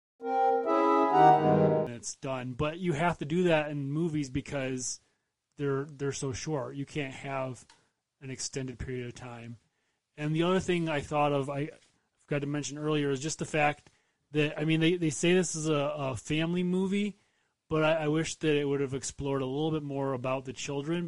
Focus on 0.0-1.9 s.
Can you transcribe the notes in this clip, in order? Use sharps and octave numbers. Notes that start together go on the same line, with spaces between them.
C4 A#4
C#4 E4 G#4 E5
D#3 D#4 E4 G4 F#5 A#5
G2 B2 D#3 G#3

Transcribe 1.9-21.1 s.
it's done. But you have to do that in movies because they're they're so short. You can't have an extended period of time. And the other thing I thought of, I forgot to mention earlier, is just the fact that I mean they, they say this is a, a family movie, but I, I wish that it would have explored a little bit more about the children